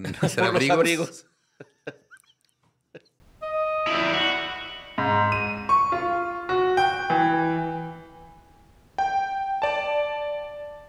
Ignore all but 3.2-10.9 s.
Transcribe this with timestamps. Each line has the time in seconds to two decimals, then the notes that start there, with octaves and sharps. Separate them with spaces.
3.42 D#5
3.87 E4 D5
4.14 F#4
4.98 G#2
5.32 D#7
5.69 C#6
5.92 F4
6.49 F#4
6.77 G5
7.10 E3
8.98 G5
9.62 D5 A5